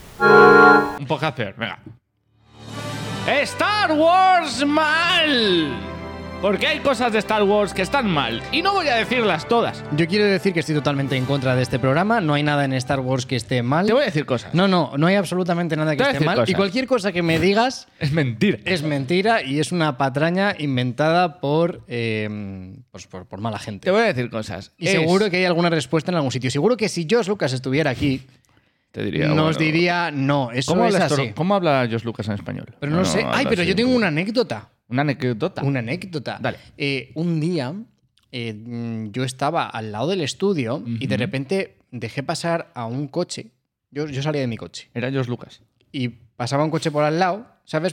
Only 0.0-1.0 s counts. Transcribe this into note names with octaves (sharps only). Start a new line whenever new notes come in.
D3 G#3 F#4 A#4 G#5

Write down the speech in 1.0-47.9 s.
Un podcast peor, venga. Star Wars mal. Porque hay cosas de Star Wars que están mal. Y no voy a decirlas todas. Yo quiero decir que estoy totalmente en contra de este programa. No hay nada en Star Wars que esté mal. Te voy a decir cosas. No, no, no hay absolutamente nada que Te voy a esté decir mal. cosas. Y cualquier cosa que me digas Es mentira. es mentira y es una patraña inventada por, eh, pues por, por mala gente. Te voy a decir cosas. Y seguro que hay alguna respuesta en algún sitio. Seguro que si Josh Lucas estuviera aquí, Te diría, nos bueno, diría no, eso ¿Cómo es habla, así. George- ¿Cómo habla Josh Lucas en español? Pero no, sé. Ay, habla pero así. yo tengo una anécdota. Una anécdota. Una anécdota. Dale. Eh, un día eh, yo estaba al lado del estudio y de repente dejé pasar a un coche. Yo, yo salía de mi coche. Era Josh Lucas. y pasaba un coche por al lado, ¿sabes?